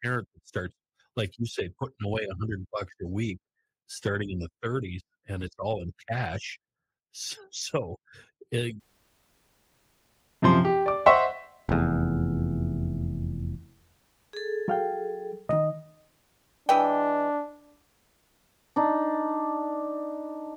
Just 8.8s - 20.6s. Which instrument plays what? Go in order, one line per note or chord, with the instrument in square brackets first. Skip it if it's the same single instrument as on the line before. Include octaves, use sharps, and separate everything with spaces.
[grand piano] F#2 C3 F3 C6
G4
D5 D6
C5 D#5 E5 F#5 C6 C#6
[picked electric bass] F1 E2
[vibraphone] G#4 A4
[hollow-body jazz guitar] F#3 F5 G5
[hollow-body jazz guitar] B1 D#3 [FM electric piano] D#5
[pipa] E3 G#3 G5 [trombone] D4
[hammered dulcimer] D4 D#4